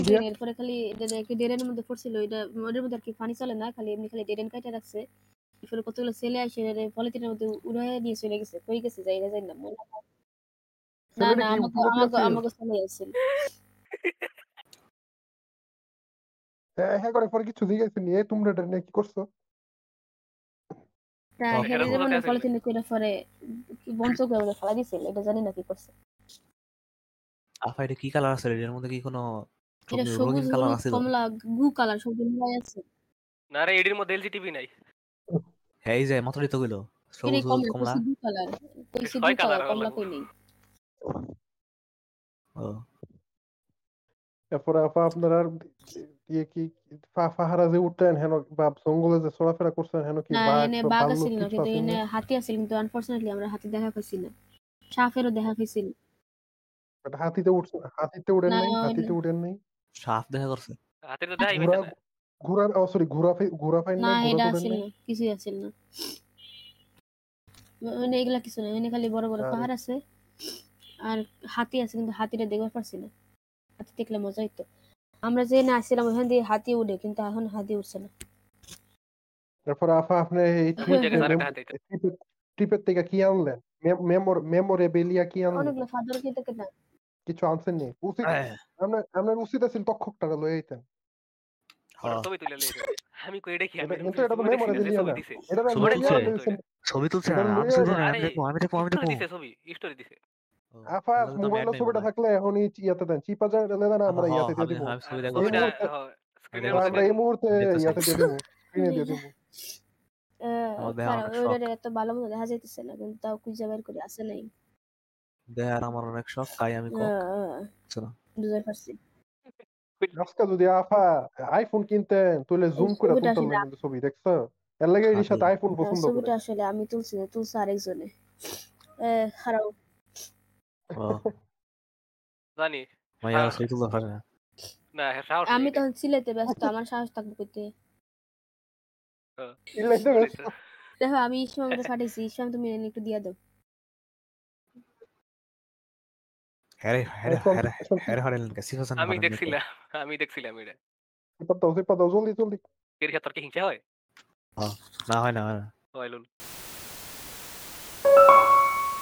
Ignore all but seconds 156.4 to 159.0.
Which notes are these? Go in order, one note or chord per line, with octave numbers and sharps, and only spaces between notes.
C#5
E6
C#6